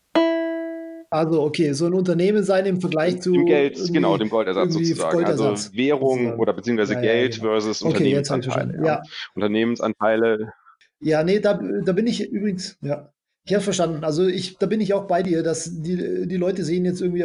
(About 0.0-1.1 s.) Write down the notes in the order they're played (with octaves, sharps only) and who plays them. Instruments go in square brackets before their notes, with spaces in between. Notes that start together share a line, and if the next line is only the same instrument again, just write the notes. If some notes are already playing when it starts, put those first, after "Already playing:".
[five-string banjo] E4